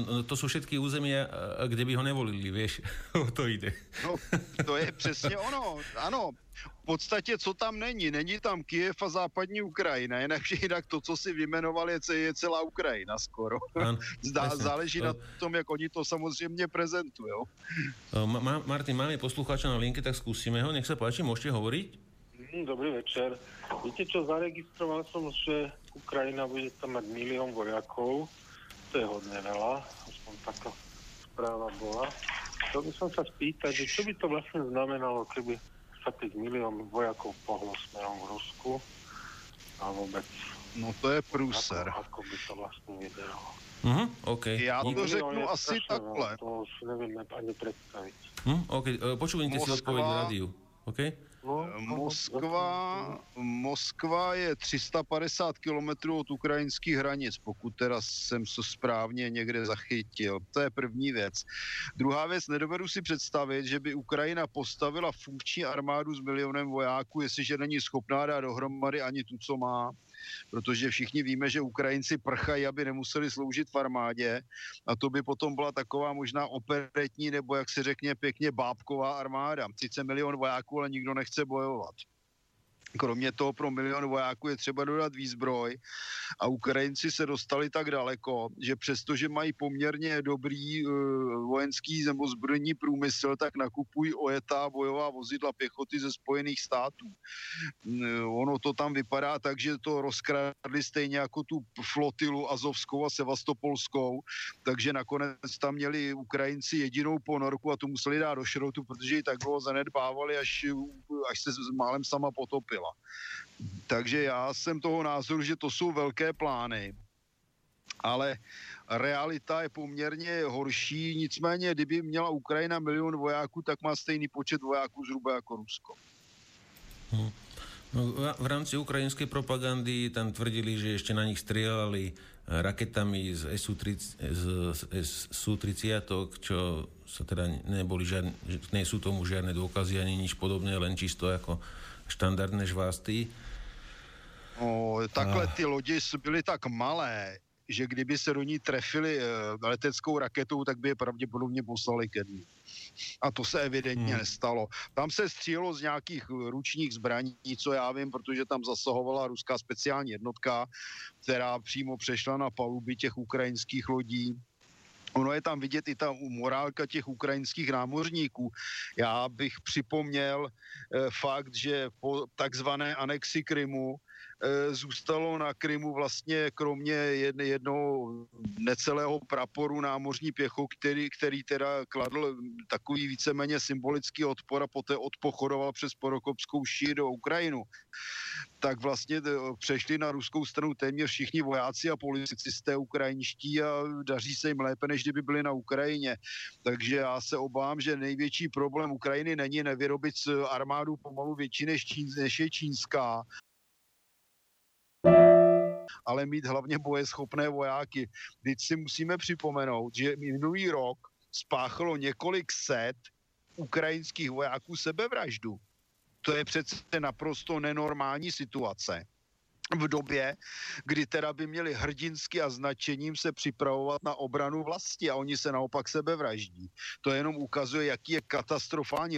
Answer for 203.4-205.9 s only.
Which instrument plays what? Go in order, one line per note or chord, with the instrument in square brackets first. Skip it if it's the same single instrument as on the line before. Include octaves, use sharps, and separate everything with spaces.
[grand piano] F3 D5 E5